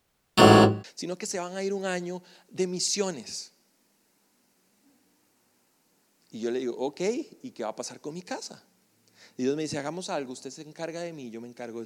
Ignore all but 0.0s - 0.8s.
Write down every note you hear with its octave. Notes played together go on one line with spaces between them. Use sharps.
A1 G#2 F#3